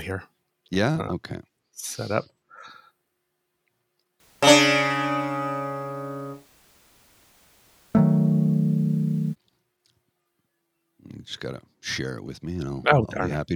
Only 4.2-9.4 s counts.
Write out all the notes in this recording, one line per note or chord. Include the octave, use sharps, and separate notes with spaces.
C#3 D4
D#3 F#3 A3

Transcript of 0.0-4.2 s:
here. yeah Uh, okay Set up.